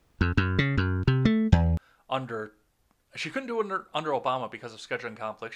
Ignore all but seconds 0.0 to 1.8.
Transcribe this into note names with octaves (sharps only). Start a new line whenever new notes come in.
F2
F#2
C#3
F#2
C3
A3
E2